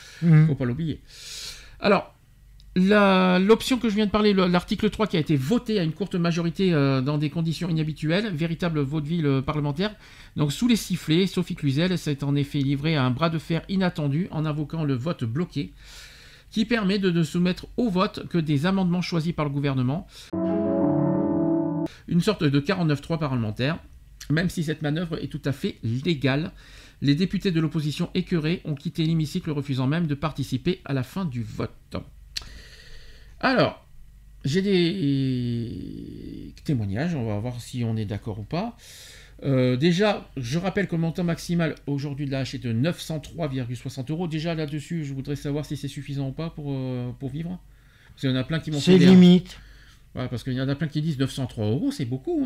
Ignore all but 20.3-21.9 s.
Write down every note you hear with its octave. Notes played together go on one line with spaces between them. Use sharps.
F#2 E4
G#3
F#2 C#4
D3 D4
F#2
D4
G#3
E3
E4
E3